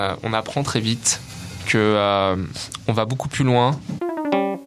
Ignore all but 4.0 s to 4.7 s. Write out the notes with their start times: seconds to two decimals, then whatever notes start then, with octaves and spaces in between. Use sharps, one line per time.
4.01 F4
4.09 E4
4.17 D#4
4.25 D4
4.32 G3 C#4